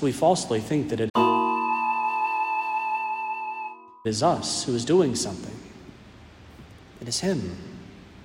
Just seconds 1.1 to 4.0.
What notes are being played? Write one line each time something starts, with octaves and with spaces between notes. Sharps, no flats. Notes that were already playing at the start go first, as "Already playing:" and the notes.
A#3 E4 F#4 A5 B5 C6 D#6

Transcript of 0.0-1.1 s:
we falsely think that it